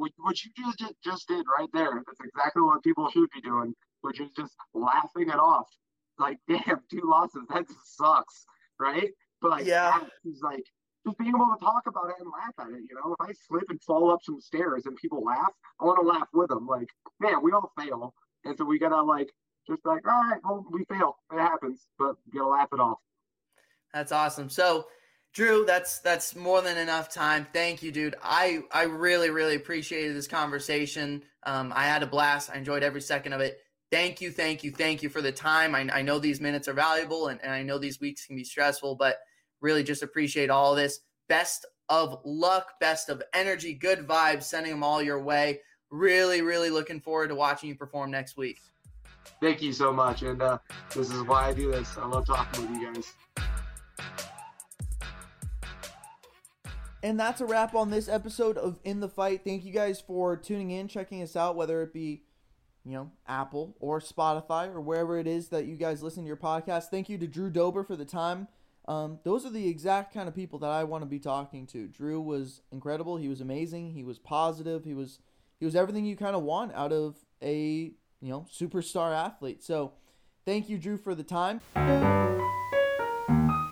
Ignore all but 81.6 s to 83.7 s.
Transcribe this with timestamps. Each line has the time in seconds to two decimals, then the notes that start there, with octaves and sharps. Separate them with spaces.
81.76 D2
81.87 C#4
82.02 G2
82.21 F#3
82.39 B5
82.72 C#5
82.99 A#4
83.28 D#2
83.49 D#6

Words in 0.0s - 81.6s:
What, you just just did right there. That's exactly what people should be doing, which is just laughing it off. Like, damn, two losses. That sucks, right? But like, yeah, he's like just being able to talk about it and laugh at it. You know, if I slip and fall up some stairs and people laugh, I want to laugh with them. Like, man, we all fail, and so we gotta like just like, all right, well, we fail. It happens, but you gotta laugh it off. That's awesome. So Drew, that's that's more than enough time. Thank you, dude. I I really really appreciated this conversation. Um, I had a blast. I enjoyed every second of it. Thank you, thank you, thank you for the time. I, I know these minutes are valuable, and, and I know these weeks can be stressful, but really just appreciate all this. Best of luck, best of energy, good vibes, sending them all your way. Really, really looking forward to watching you perform next week. Thank you so much, and uh, this is why I do this. I love talking with you guys. And that's a wrap on this episode of In the Fight. Thank you guys for tuning in, checking us out, whether it be, you know, Apple or Spotify or wherever it is that you guys listen to your podcast. Thank you to Drew Dober for the time. Um, those are the exact kind of people that I want to be talking to. Drew was incredible. He was amazing. He was positive. He was he was everything you kind of want out of a you know superstar athlete. So, thank you, Drew, for the time.